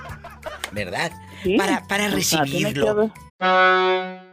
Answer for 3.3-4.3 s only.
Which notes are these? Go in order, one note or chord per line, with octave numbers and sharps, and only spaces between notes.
F#3